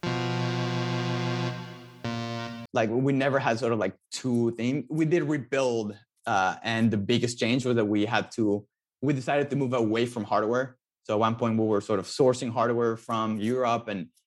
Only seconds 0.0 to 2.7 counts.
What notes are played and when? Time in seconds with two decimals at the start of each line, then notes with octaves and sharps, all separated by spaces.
0.03 B2 F3
2.05 A#2